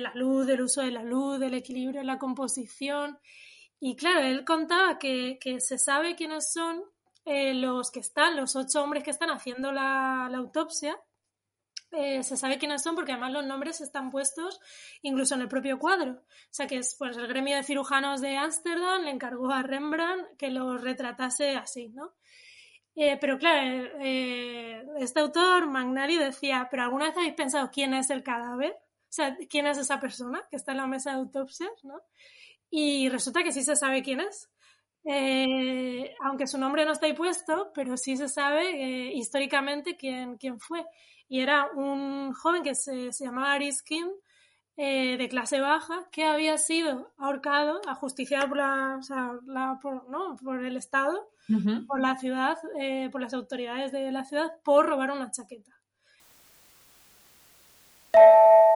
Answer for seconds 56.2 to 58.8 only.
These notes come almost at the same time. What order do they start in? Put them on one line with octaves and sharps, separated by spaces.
E5 A5 D5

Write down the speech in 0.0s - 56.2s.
la luz, del uso de la luz, del equilibrio en la composición. Y claro, él contaba que, se sabe quiénes son eh, los que están, los ocho hombres que están haciendo la, la autopsia, eh, se sabe quiénes son porque además los nombres están puestos incluso en el propio cuadro. O sea que es, pues el gremio de cirujanos de Ámsterdam le encargó a Rembrandt que los retratase así, ¿no? Eh, pero claro, eh, este autor, Magnari, decía, pero ¿alguna vez habéis pensado quién es el cadáver? O sea, ¿quién es esa persona que está en la mesa de autopsias, no? Y resulta que sí se sabe quién es. aunque su nombre no está ahí puesto, pero sí se sabe históricamente quién, quién fue y era un joven que se, llamaba Ariskin, eh, de clase baja, que había sido ahorcado, ajusticiado por, la, por, el Estado, por la ciudad, eh, por las autoridades de la ciudad, por robar una chaqueta.